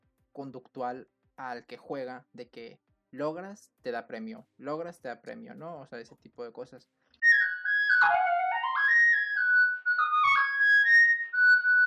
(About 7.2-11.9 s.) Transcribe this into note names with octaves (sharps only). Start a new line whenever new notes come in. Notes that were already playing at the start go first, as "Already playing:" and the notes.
A#6
G#6
F#6
G#6
F#6
G#5
F5
F#5
F5
F#5
A#5
C6
G#6
A#6
G#6
F#6
F#6
D#6
D#6
C#6
G#6
G#6
A#6
F#6
F#6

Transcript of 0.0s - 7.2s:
conductual al que juega, de que logras, te da premio, logras, te da premio, ¿no? O sea, ese tipo de cosas.